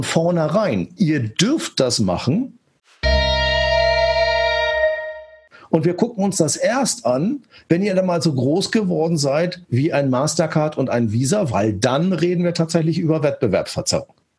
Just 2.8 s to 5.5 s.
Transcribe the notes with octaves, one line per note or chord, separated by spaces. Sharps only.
C2 A#4 D#5 E5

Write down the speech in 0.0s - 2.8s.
vornherein, ihr dürft das machen.